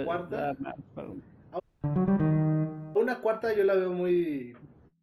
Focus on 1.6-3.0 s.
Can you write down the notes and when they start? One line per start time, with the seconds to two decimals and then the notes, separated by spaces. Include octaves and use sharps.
1.84 D3
1.96 F#3
2.08 G3
2.20 D#3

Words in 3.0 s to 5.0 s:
una cuarta yo la veo muy...